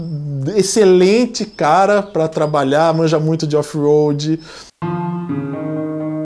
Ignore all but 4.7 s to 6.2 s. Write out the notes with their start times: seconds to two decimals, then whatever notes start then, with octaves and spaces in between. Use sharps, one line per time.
4.82 F3
5.29 C#3
5.53 D#3
5.76 D#3
6.00 D#3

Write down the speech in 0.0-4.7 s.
excelente cara para trabalhar, manja muito de off-road.